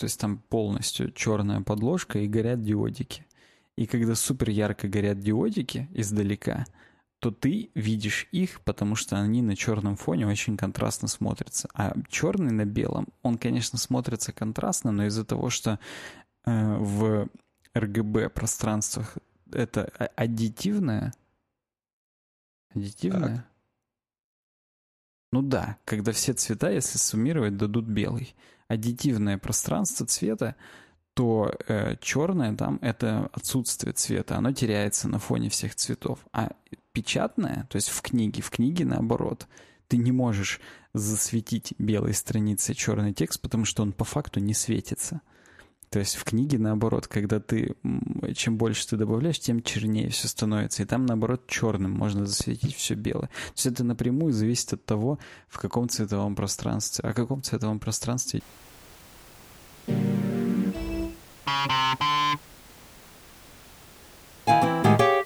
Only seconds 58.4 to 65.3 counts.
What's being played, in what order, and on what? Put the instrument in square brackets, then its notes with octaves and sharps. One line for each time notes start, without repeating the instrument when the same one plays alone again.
[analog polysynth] A#2 D3 F#3 G3 A#3
G1 C2 E4 E7
[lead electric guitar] C#3
C3
D3
[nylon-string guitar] D#3 E4 F5 G#5
E3 C4 E4
A2 D#3 G#3 E4 G4 F#5
G4 G#4 C#5 F5 G5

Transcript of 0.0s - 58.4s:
То есть там полностью черная подложка и горят диодики. И когда супер ярко горят диодики издалека, то ты видишь их, потому что они на черном фоне очень контрастно смотрятся. А черный на белом, он, конечно, смотрится контрастно, но из-за того, что э, в RGB пространствах это аддитивное, аддитивное, так. Ну да, когда все цвета, если суммировать, дадут белый. Аддитивное пространство цвета, то э, черное там это отсутствие цвета, оно теряется на фоне всех цветов. А печатное, то есть в книге, в книге наоборот, ты не можешь засветить белой страницей черный текст, потому что он по факту не светится. То есть в книге наоборот, когда ты, чем больше ты добавляешь, тем чернее все становится. И там наоборот черным можно засветить все белое. То есть это напрямую зависит от того, в каком цветовом пространстве, о каком цветовом пространстве